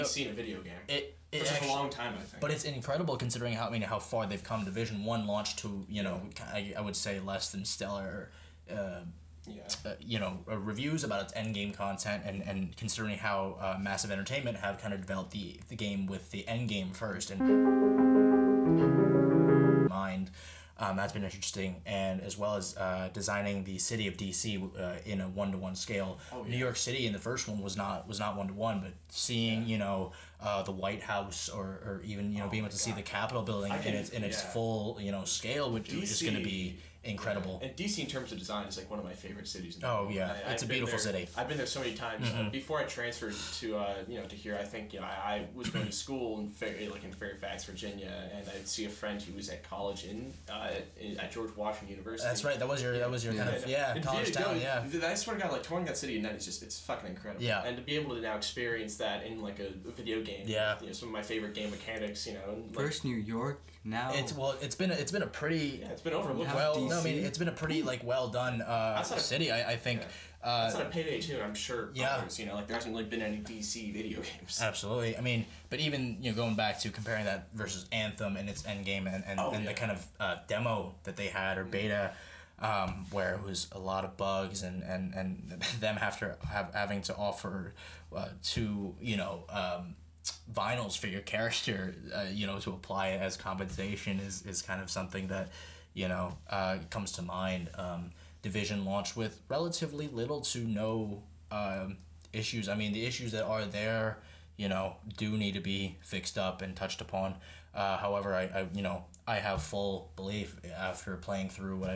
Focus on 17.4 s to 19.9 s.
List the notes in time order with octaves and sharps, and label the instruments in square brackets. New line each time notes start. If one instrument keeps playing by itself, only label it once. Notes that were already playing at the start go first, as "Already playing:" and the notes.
Already playing: [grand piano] C4
G#3
G4
G#3
C4
G#3
G4
G#3
E3
C#3
G3
C#4
E3
C#3
G3